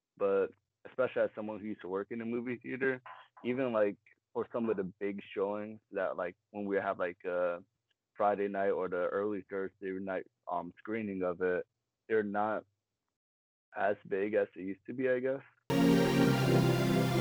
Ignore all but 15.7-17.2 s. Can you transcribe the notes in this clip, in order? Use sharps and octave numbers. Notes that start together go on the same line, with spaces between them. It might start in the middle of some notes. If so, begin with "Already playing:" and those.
Already playing: C#3 F3 A#3 C#4 A#4 A#5
G4 G5
C3 E3 G3 F4 F5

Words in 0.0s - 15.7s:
but especially as someone who used to work in a movie theater, even like for some of the big showings that like when we have like a Friday night or the early Thursday night um screening of it, they're not as big as they used to be, I guess.